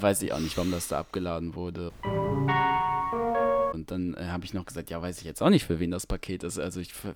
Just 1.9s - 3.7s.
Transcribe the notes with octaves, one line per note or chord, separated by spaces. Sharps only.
A1 G3 B5
C#3
F#5 A#5 C#6
A#3
C#5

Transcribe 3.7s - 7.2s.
Und dann äh, habe ich noch gesagt, ja, weiß ich jetzt auch nicht, für wen das Paket ist. Also ich,